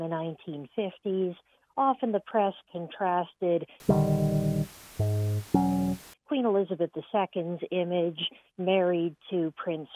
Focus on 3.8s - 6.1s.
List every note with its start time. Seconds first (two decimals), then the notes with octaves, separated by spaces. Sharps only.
3.89 A#1 D3 D#3 G3
4.99 G#2
5.54 E1 F#3 C#4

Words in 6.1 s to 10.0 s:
Queen Elizabeth II's image, married to Prince